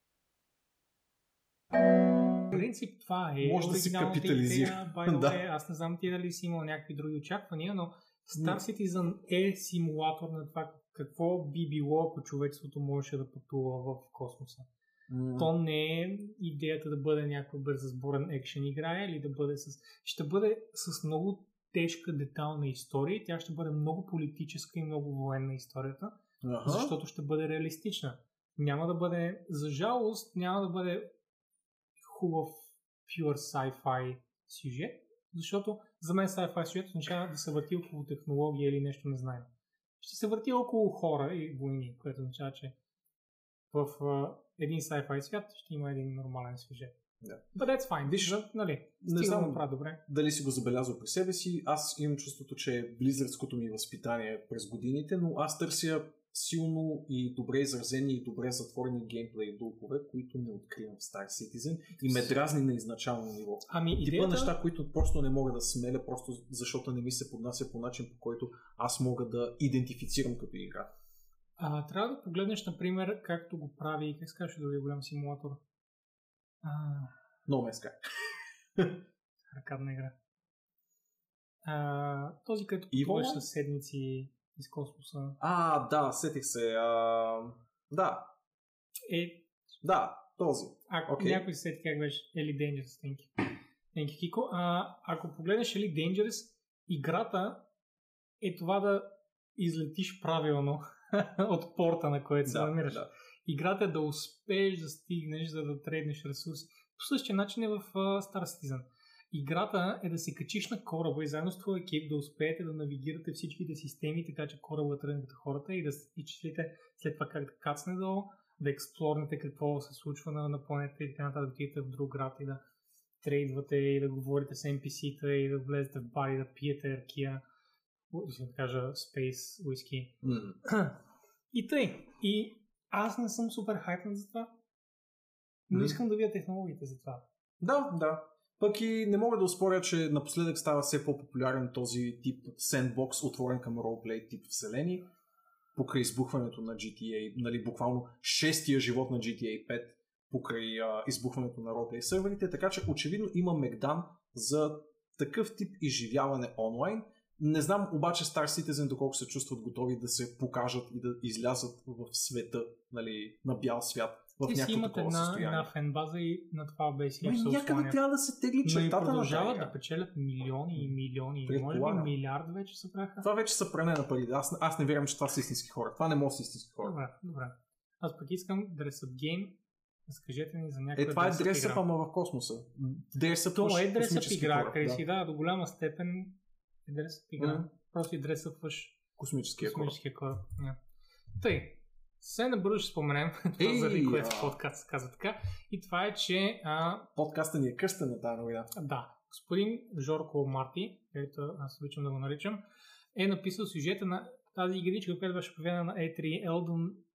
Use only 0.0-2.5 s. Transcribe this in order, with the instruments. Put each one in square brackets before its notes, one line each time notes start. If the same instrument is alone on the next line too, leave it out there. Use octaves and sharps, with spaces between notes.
[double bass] F#3 [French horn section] B3 [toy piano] D5 E5 G#5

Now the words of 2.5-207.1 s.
принцип това е може да се оригиналната капитализира. Идея, Да. Аз не знам ти дали си имал някакви други очаквания, но Star Citizen е симулатор на това какво би било, ако човечеството можеше да пътува в космоса. М, То не е идеята да бъде някаква бързазборен екшен игра или да бъде с... Ще бъде с много тежка детална история тя ще бъде много политическа и много военна историята, аха. защото ще бъде реалистична. Няма да бъде, за жалост, няма да бъде хубав pure sci-fi сюжет, защото за мен sci-fi сюжет означава да се върти около технология или нещо незнаемо. Ще се върти около хора и войни, което означава, че в а, един sci-fi свят ще има един нормален сюжет. Да. But that's fine. Виж, нали, не знам. прави добре. дали си го забелязал при себе си. Аз имам чувството, че е близърското ми възпитание през годините, но аз търся силно и добре изразени и добре затворени геймплей духове, които не откривам в Star Citizen и ме дразни на изначално ниво. Ами, Типа идеята... неща, които просто не мога да смеля, просто защото не ми се поднася по начин, по който аз мога да идентифицирам като игра. А, трябва да погледнеш, например, както го прави, как казваше другия голям симулатор? А, No Man's Sky. аркадна игра. А, този, Evo пътуваш с седмици из космоса. А, да, сетих се. А, да, Е, да, този. ако Окей. някой се сети как беше Eli Dangerous, thank you. Кико. А, ако погледнеш Eli Dangerous, играта е това да излетиш правилно от порта, на който се Да, намираш. да. Играта е да успееш да стигнеш, за да трейднеш ресурси. По същия начин е в uh, Star Citizen. Играта е да се качиш на кораба и заедно с твоя екип да успеете да навигирате всичките системи, така че кораба да тръгне хората и да с- и числите след това как да кацне долу, да експлорнете какво се случва на, на планета и така нататък, да отидете в друг град и да трейдвате и да говорите с NPC-та и да влезете в бар и да пиете аркия, да кажа Space Whisky. И тъй. И аз не съм супер хайпнат за това. Но искам да видя технологиите за това. Да, да. Пък и не мога да успоря, че напоследък става все по-популярен този тип сендбокс, отворен към ролплей тип вселени, покрай избухването на GTA, нали, буквално шестия живот на GTA 5, покрай а, избухването на ролплей серверите, така че очевидно има мегдан за такъв тип изживяване онлайн. Не знам обаче Star Citizen доколко се чувстват готови да се покажат и да излязат в света, нали, на бял свят, в Те си имат една, състояние. една фенбаза и на това беше Ами, се някъде трябва да се тегли чертата на продължават да печелят милиони и милиони. Може би милиард вече се правиха. Това вече са пране на пари. Аз, аз не вярвам, че това са истински хора. Това не може да са истински хора. Добре, добре. Аз пък искам Dress Up Game. Разкажете ни за някаква Е, това е Dress Up дресъп, ама в космоса. Дресъп То е Dress Up космически игра, кораб, къде си, да. да, до голяма степен е Dress Up игра. Мгм. Просто и Dress Up Космическия кораб. космическия кораб. Yeah. Тъй, се набързо ще споменем, това заради което подкаст се казва така. И това е, че а, Подкаста ни е кръстен на тази новина. да, господин Жорко Марти, където аз обичам да го наричам, е написал сюжета на тази игричка, която беше обявена на E3 Elden